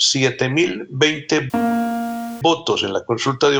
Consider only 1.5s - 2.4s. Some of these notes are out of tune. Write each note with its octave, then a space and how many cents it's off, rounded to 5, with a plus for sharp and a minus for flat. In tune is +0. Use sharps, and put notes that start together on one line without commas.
A#3 +0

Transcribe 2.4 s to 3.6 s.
votos en la consulta de